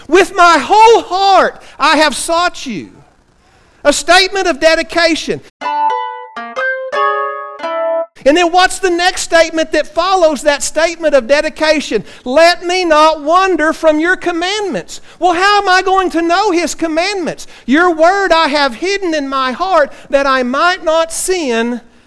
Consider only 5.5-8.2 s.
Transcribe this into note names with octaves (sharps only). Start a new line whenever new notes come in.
D4 A5 B5
B4
A#3
C5 D#6 G6
G#4 C#5 D5
D4 E4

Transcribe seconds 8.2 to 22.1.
And then what's the next statement that follows that statement of dedication? Let me not wander from your commandments. Well, how am I going to know his commandments? Your word I have hidden in my heart that I might not sin